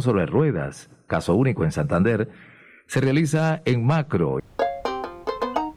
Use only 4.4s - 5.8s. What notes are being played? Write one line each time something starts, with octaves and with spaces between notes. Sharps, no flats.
C#5 F5
C4 G4
F3
A4 C5
B3 C5
D#4 F#5 A#5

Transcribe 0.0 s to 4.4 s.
sobre ruedas, caso único en Santander, se realiza en Macro